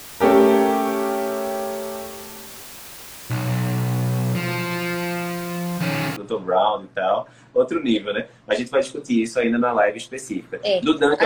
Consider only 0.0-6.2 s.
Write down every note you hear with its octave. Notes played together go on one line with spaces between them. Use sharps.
A3 C#4 G4 A#4
B1
F3
D#3 C#4